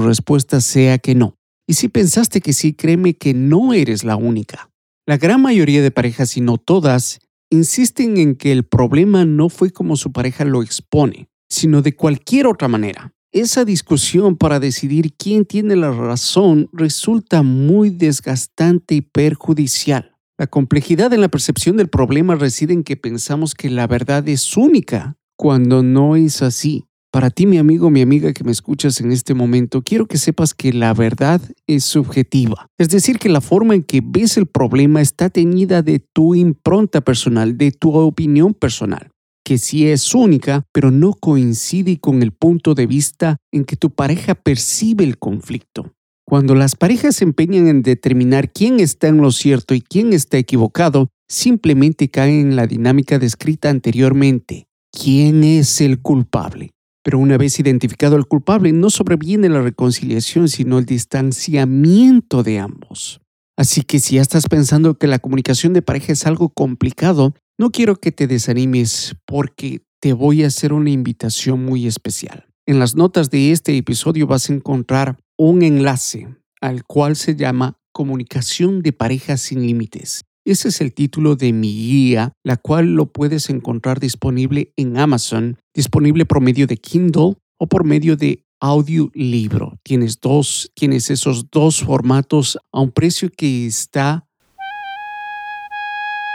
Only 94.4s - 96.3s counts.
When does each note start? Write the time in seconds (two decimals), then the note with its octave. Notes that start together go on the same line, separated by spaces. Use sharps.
94.59 G5
94.71 G#5
94.83 G5
94.96 G#5
95.70 G#5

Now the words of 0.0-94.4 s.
respuesta sea que no. Y si pensaste que sí, créeme que no eres la única. La gran mayoría de parejas, y no todas, insisten en que el problema no fue como su pareja lo expone, sino de cualquier otra manera. Esa discusión para decidir quién tiene la razón resulta muy desgastante y perjudicial. La complejidad en la percepción del problema reside en que pensamos que la verdad es única, cuando no es así. Para ti, mi amigo, mi amiga que me escuchas en este momento, quiero que sepas que la verdad es subjetiva. Es decir, que la forma en que ves el problema está teñida de tu impronta personal, de tu opinión personal, que sí es única, pero no coincide con el punto de vista en que tu pareja percibe el conflicto. Cuando las parejas se empeñan en determinar quién está en lo cierto y quién está equivocado, simplemente caen en la dinámica descrita anteriormente. ¿Quién es el culpable? Pero una vez identificado el culpable, no sobreviene la reconciliación, sino el distanciamiento de ambos. Así que si ya estás pensando que la comunicación de pareja es algo complicado, no quiero que te desanimes porque te voy a hacer una invitación muy especial. En las notas de este episodio vas a encontrar un enlace al cual se llama Comunicación de pareja sin límites. Ese es el título de mi guía, la cual lo puedes encontrar disponible en Amazon, disponible por medio de Kindle o por medio de audiolibro. Tienes dos, tienes esos dos formatos a un precio que está